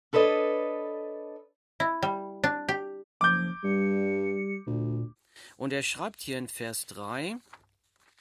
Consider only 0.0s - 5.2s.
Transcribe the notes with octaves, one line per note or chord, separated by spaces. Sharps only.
D4 A4 B4 C#5 D#5
E4
G3
D4
G4
F#1 F3 D6 G6
G2 G3 C#7
D2 A#2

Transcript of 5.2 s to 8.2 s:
Und er schreibt hier in Vers 3,